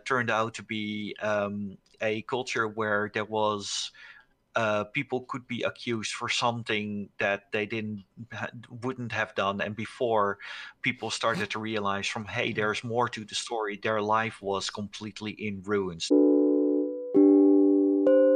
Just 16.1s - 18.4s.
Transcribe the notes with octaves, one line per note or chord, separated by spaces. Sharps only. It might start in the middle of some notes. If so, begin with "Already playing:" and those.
Already playing: D4 F#4 A4 B4
D4 G4
C5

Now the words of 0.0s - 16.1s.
turned out to be um, a culture where there was uh, people could be accused for something that they didn't wouldn't have done and before people started to realize from hey there's more to the story. Their life was completely in ruins.